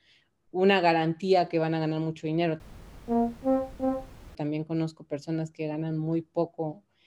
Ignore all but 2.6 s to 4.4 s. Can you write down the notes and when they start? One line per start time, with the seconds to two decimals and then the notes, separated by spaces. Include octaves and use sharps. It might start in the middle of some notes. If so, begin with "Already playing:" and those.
3.09 A#3
3.45 C4
3.80 C4